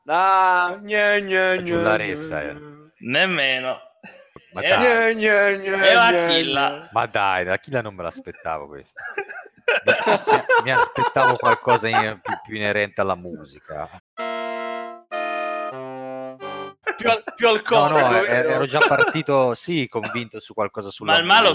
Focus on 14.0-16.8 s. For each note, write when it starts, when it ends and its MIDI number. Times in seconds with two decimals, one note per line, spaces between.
14.18 14.97 58
14.18 14.97 65
14.18 14.97 76
15.11 15.68 57
15.11 15.68 63
15.11 15.68 65
15.11 15.68 75
15.70 16.30 48
16.40 16.66 43
16.40 16.66 50
16.40 16.66 61
16.40 16.66 67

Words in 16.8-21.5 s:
Più, al- più No, alcolico. no, vero? ero già partito, sì, convinto su qualcosa sulla Ma il